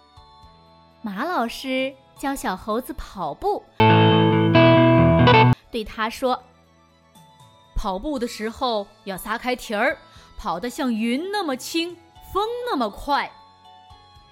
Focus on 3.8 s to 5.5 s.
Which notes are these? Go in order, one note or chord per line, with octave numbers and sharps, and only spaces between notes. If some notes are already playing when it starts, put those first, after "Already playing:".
Already playing: A2 A4
E3
A2
E3
B2 E4
B2
E2
B2
B4
A4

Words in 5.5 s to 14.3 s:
对他说：“跑步的时候要撒开蹄儿，跑得像云那么轻，风那么快。”